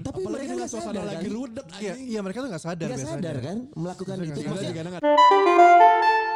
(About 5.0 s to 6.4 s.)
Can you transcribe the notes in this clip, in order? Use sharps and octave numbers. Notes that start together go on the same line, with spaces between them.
D4
B5
G4
F4
F5
A4
A5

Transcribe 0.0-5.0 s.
Tapi Apalagi mereka nggak suasana sadar lagi kan? rudet Iya, anjing. iya mereka tuh nggak sadar biasanya. sadar kan melakukan itu. Maksudnya